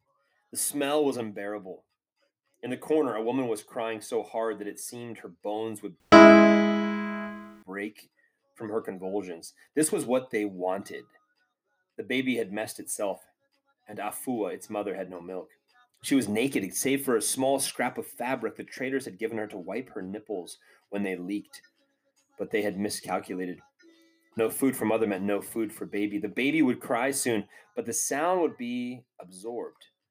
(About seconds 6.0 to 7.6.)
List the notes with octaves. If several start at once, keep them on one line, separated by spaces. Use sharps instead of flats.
G#3 E4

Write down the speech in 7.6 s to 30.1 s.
break from her convulsions. This was what they wanted. The baby had messed itself, and Afua, its mother, had no milk." She was naked, save for a small scrap of fabric the traders had given her to wipe her nipples when they leaked. But they had miscalculated. No food for mother meant no food for baby. The baby would cry soon, but the sound would be absorbed